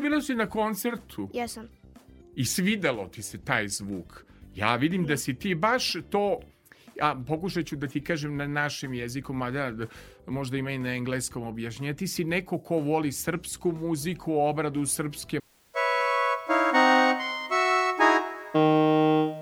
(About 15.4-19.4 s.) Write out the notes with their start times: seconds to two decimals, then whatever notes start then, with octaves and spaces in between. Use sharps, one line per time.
15.75 B4 C#5 E5 C#6
16.49 D#4 E4 C#5 F5
16.73 C4 D#4 F#5 A#5 C#6
17.19 C6
17.51 F#4 E5 C#6 E6
17.99 D#4 E4 F#4 G#4 G#5 A#5
18.54 D#3